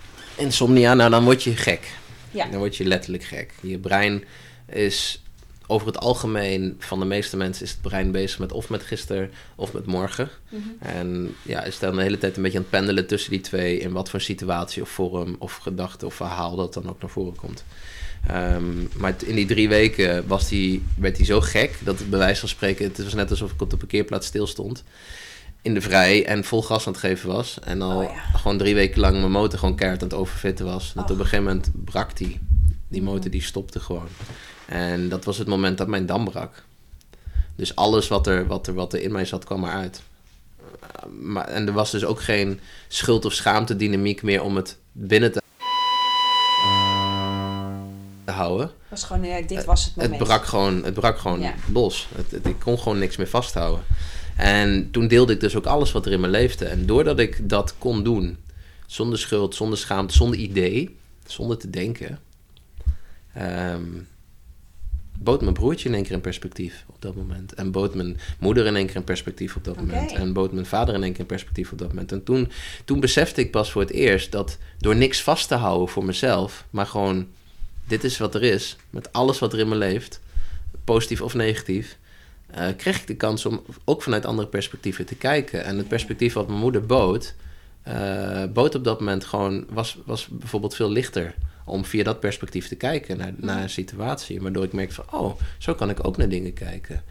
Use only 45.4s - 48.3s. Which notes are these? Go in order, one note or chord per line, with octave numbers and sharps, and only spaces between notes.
B5
G2